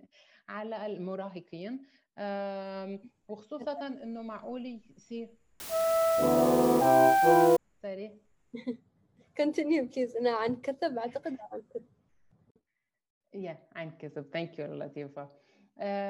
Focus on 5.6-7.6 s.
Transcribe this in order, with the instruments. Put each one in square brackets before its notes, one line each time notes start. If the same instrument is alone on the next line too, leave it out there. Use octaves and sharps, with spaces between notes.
[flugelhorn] E5
[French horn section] D2 E3 B3
[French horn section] C3 E4 [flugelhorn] G5
[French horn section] E3 F4 B4